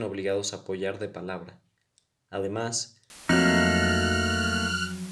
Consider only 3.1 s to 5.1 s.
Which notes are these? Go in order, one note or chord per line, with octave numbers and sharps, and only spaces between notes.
F2 F#3 A3 A#3 D#4 F6 F#6